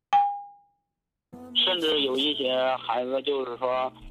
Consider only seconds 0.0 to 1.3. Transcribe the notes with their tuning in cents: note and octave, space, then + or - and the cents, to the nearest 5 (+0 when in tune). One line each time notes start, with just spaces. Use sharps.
G#5 -40